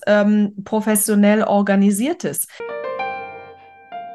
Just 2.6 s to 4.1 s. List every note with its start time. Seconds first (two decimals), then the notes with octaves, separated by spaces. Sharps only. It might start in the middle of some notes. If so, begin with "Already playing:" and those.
Already playing: A#4
2.69 D5
2.84 C5
2.99 G5
3.92 F5